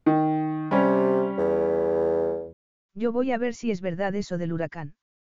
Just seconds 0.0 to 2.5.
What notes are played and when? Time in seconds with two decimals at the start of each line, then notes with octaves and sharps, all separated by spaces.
0.06 D#3
0.71 C3 G3 C#4
1.38 E2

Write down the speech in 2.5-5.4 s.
Yo voy a ver si es verdad eso del huracán.